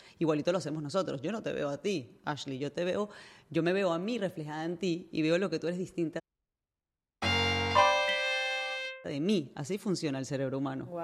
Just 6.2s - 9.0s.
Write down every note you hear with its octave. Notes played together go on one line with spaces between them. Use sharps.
F#1 A#4 F5
C5 D5 G5 B5 C6 D6
B6 G7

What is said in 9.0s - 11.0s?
de mí. Así funciona el cerebro humano.